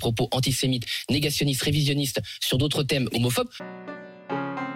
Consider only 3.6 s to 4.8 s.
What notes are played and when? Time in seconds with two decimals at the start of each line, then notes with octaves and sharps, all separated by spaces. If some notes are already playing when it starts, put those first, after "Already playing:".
Already playing: B2 F#3 D4
3.88 D4
4.29 C#3 F3 C#4
4.57 C4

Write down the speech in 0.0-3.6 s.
propos antisémites, négationnistes, révisionnistes sur d'autres thèmes homophobes?